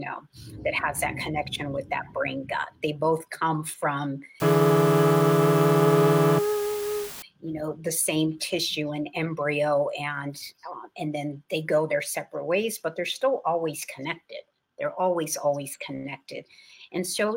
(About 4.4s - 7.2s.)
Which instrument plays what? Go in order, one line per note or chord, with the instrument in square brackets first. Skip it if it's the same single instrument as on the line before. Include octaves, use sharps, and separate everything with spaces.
[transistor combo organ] D3 E3 [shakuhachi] G#4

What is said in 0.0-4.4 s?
know, that has that connection with that brain gut. They both come from,